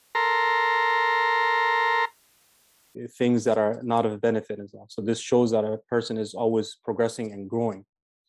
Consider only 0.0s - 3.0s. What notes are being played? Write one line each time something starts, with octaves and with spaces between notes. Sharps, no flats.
A4 A#4 A#5 C6